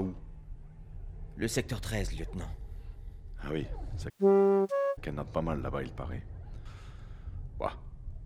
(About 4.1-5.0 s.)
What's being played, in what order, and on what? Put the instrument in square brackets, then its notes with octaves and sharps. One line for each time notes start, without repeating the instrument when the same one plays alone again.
[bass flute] G3
C#5